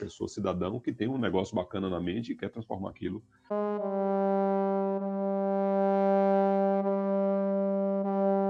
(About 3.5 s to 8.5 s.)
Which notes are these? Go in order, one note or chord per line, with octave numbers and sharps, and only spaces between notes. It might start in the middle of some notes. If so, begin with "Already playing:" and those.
Already playing: G#3
G3
G3
G3
G3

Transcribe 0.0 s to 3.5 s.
pessoa, cidadão, que tem um negócio bacana na mente e quer transformar aquilo